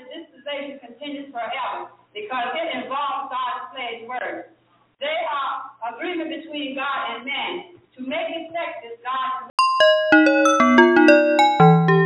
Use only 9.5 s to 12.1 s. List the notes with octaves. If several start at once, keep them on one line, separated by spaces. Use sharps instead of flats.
C6
D#5
D#4
C#5
E6
B3
F4
D#4
D5
G#5
E3
G4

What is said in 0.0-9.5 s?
the dispensation, continues forever because it involves God's pledged word. They are agreement between God and man to make effective God's